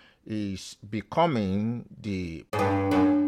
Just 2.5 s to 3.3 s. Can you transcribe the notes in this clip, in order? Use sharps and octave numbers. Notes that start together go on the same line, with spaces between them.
G#2
G2
F#2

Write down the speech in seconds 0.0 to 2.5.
is Becoming the